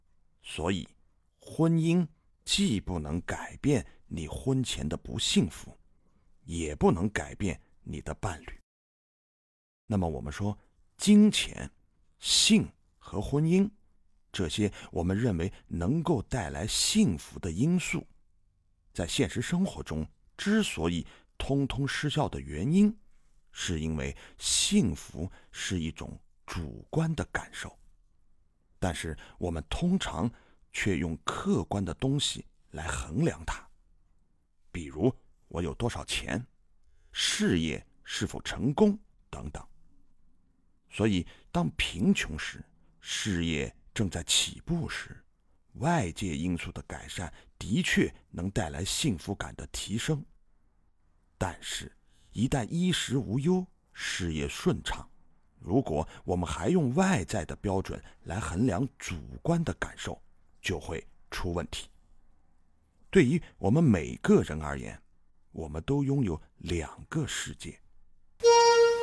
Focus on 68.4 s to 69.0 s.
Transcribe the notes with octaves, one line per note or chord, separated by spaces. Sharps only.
A#4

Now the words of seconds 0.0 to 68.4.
所以，婚姻既不能改变你婚前的不幸福。也不能改变你的伴侣。那么，我们说，金钱、性和婚姻这些我们认为能够带来幸福的因素，在现实生活中之所以通通失效的原因，是因为幸福是一种主观的感受，但是我们通常却用客观的东西来衡量它，比如。我有多少钱，事业是否成功等等。所以，当贫穷时，事业正在起步时，外界因素的改善的确能带来幸福感的提升。但是，一旦衣食无忧，事业顺畅，如果我们还用外在的标准来衡量主观的感受，就会出问题。对于我们每个人而言，我们都拥有两个世界，